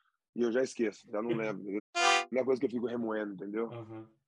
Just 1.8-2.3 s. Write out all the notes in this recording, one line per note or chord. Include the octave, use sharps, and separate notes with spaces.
B3 F4 G4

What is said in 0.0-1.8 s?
e eu já esqueço, já não lembro.